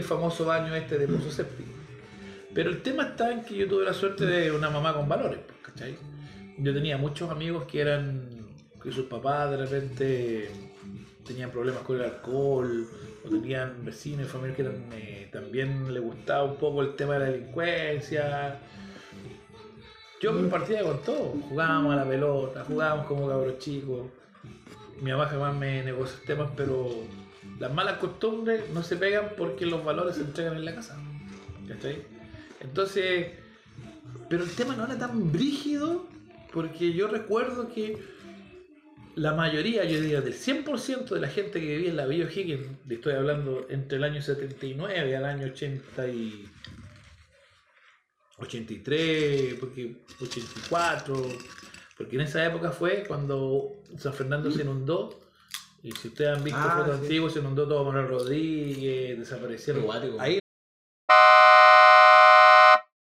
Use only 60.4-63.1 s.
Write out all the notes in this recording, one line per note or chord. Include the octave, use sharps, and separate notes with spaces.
D#5 F#5 C6 D6 E6